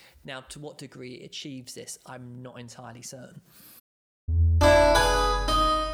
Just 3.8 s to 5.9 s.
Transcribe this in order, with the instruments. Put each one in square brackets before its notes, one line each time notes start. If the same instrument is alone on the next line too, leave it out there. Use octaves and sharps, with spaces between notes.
[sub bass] E2
[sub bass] F#1 [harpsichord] D4 E4
[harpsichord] G#4 B4
D#4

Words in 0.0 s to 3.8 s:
Now to what degree it achieves this i'm not entirely certain.